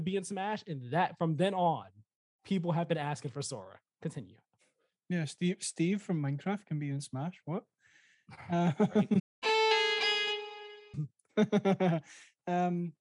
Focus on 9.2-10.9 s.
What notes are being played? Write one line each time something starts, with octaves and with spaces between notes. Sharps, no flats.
A4
G#4
G#4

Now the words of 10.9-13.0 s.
Um,